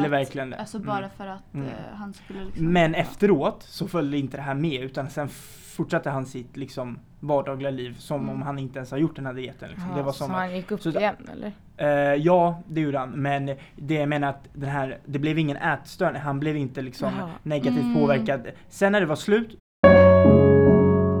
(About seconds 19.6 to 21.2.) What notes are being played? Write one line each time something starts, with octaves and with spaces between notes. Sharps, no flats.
F#2 C#5
C#3 G#3
F#2